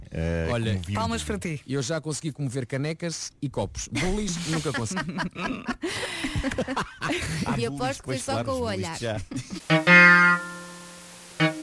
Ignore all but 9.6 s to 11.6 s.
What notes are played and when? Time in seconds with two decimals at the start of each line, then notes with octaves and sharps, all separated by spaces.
9.70 D#3
9.87 F3
11.40 D#3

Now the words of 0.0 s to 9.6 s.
eh, Olha, um Palmas para ti. Eu já consegui comover canecas e copos. Bullies nunca consegui. E aposto que foi só com o olhar.